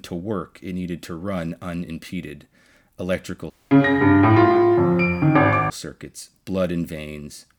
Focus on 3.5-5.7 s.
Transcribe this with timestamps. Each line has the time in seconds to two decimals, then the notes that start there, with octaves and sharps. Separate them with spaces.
3.71 C#3
3.84 A#6
4.01 G2
4.23 A2
4.36 F4
4.57 F4
4.78 F2
4.99 D7
5.22 D#3
5.35 G#1
5.53 D6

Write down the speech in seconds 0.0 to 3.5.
to work, it needed to run unimpeded electrical